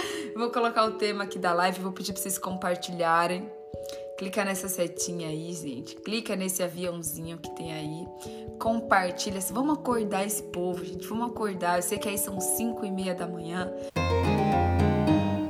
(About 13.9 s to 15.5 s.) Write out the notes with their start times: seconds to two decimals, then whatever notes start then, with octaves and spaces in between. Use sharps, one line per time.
13.96 F2 C5
14.10 A#4
14.23 D3 G#3 G#4
14.38 G4
14.52 F2
14.79 D3 G#3
15.07 G2 D#4